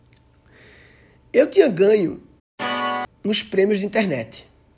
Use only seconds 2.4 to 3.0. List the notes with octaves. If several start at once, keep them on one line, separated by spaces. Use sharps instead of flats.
A2 G#3 B3 D4 F#4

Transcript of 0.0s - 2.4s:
Eu tinha ganho